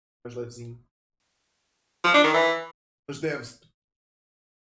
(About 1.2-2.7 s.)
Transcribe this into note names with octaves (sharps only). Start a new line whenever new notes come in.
F3
D4
D#3
E3